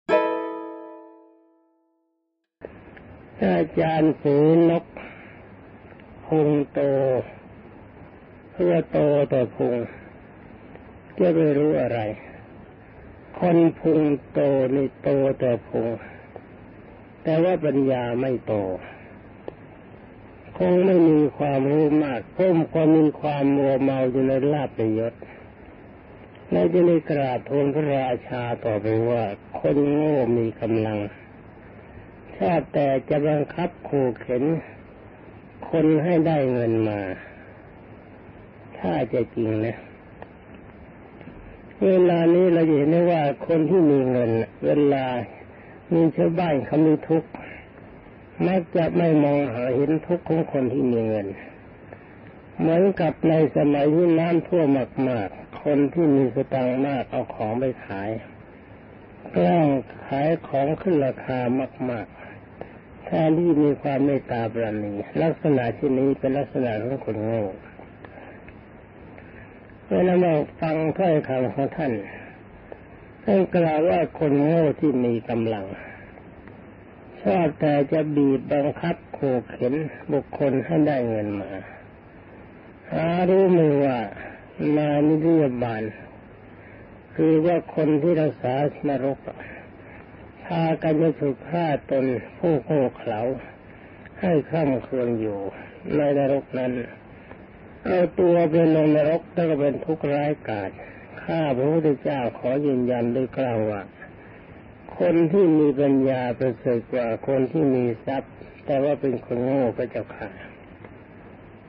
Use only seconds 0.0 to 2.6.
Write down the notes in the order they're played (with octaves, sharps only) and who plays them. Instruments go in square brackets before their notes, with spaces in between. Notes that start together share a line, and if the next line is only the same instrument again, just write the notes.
[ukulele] E4 A4 B4 D#5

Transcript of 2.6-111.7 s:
อาจารย์สือนกพุงโตเพื่อโตแต่พุงจะไม่รู้อะไรคนพุงโตนี่โตแต่พุงแต่ว่าปัญญาไม่โตคงไม่มีความรู้มากเพิ่มความมีความมัวเมาอยู่ในลาบในยศและจะได้กราบทูลพระราชาต่อไปว่าคนโง่มีกำลังชาติแต่จะบังคับขู่เข็นคนให้ได้เงินมาถ้าจะจริงนะเวลานี้เราเห็นได้ว่าคนที่มีเงินเวลามีชาวบ้านเขามีทุกข์มักจะไม่มองหาเห็นทุกข์ของคนที่มีเงินเหมือนกับในสมัยที่น้ำท่วมมากๆ คนที่มีสตังค์มากเอาของไปขายกล้งขายของขึ้นราคามากๆแทนที่มีความเมตตาปราณีลักษณะที่นี้เป็นลักษณะของคนโง่เวลาเราฟังถ้อยคำของท่านท่านกล่าวว่าคนโง่ที่มีกำลังชอบแต่จะบีบบังคับโขเข็นบุคคลให้ได้เงินมาหารู้มือว่านานิยบาลคือว่าคนที่รักษานรกพากันจะถูกฆ่าตนผู้โง่เขลาให้ข้ามเครืองอยู่ในนรกนั้นเอาตัวเป็นนรกแล้วก็เป็นทุกข์ร้ายกาจข้าพระพุทธเจ้าขอยืนยันด้วยกล่าวว่าคนที่มีปัญญาประเสริฐกว่าคนที่มีทรัพย์แต่ว่าเป็นคนโง่ก็จะขาด